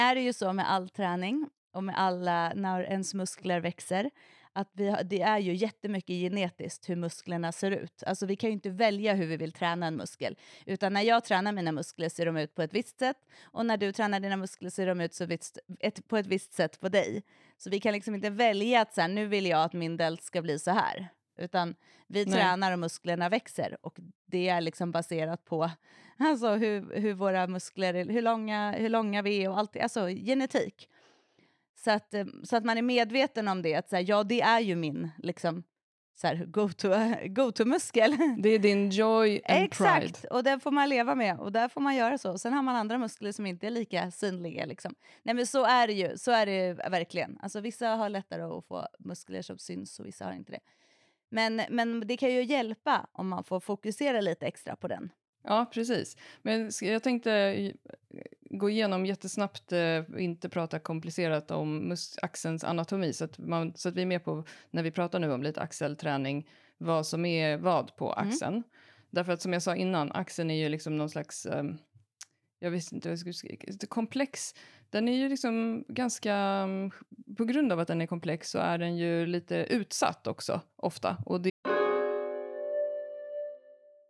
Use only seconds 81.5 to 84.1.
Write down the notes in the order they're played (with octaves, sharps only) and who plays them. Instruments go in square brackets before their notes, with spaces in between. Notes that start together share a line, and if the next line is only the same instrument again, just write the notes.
[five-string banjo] C4 F#4 G#4 [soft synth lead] D5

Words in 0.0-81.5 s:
är det ju så med all träning och med alla, när ens muskler växer, att vi det är ju jättemycket genetiskt hur musklerna ser ut. Alltså vi kan ju inte välja hur vi vill träna en muskel. Utan när jag tränar mina muskler ser de ut på ett visst sätt och när du tränar dina muskler ser de ut så ett, på ett visst sätt på dig. Så vi kan liksom inte välja att så här, nu vill jag att min delt ska bli så här. Utan vi Nej. tränar och musklerna växer och det är liksom baserat på alltså, hur, hur våra muskler, hur långa, hur långa vi är och allt, alltså genetik. Så att, eh, så att man är medveten om det, att så här, ja det är ju min liksom, go-to-muskel. Go det är din joy and Exakt, pride. och det får man leva med och där får man göra så. Sen har man andra muskler som inte är lika synliga. Liksom. Nej men så är det ju, så är det verkligen. Alltså vissa har lättare att få muskler som syns och vissa har inte det. Men, men det kan ju hjälpa om man får fokusera lite extra på den. Ja, precis. Men jag tänkte gå igenom jättesnabbt, eh, inte prata komplicerat om axelns anatomi, så att, man, så att vi är med på, när vi pratar nu om lite axelträning, vad som är vad på mm. axeln. Mm. Därför att som jag sa innan, axeln är ju liksom någon slags um, jag visste inte vad jag skulle säga, komplex. Den är ju liksom ganska, mm, på grund av att den är komplex så är den ju lite utsatt också, ofta. Och det